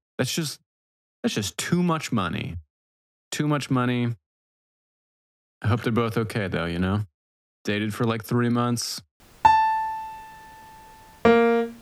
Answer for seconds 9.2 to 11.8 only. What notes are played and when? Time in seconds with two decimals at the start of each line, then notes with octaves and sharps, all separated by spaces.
9.45 A5
11.25 A#3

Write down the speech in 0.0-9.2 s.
That's just that's just too much money. Too much money. I hope they're both okay though, you know? Dated for like three months.